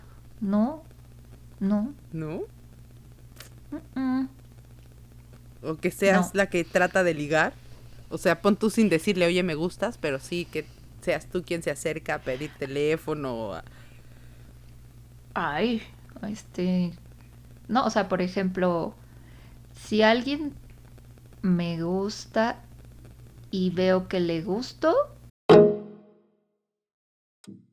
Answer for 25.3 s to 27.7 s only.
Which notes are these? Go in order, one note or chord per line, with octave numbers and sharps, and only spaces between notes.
E2 A#2 G#3